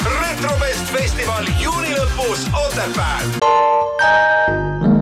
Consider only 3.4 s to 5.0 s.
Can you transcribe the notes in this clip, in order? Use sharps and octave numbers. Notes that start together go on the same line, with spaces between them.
A#4 D5 A5 C6
D#5 G#5 A#5 G6
G1
D#3 F#3 G#3 A#3